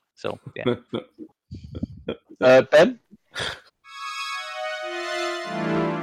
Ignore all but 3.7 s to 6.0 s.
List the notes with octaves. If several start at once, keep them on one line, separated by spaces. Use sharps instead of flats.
C#6 D#6 E6 G#6
D#5 F#5
F4 D#5 E5 F#6 A6 C7
E3 G3 A3 D4 E4 F4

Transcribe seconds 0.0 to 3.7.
So yeah, Uh, ben?